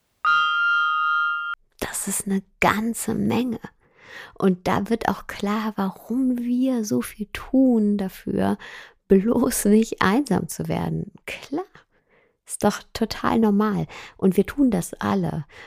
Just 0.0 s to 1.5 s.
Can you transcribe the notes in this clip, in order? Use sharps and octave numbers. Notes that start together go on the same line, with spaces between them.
D#6 F6